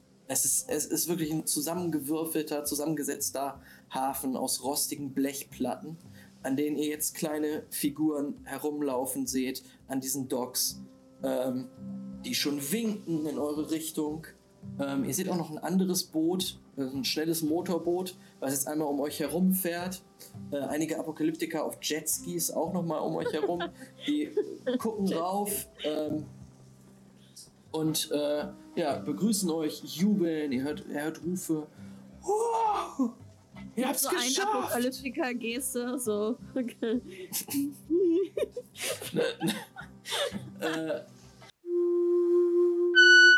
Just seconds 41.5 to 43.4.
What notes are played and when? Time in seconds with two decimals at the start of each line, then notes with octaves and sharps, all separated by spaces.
41.65 F4
42.97 F#6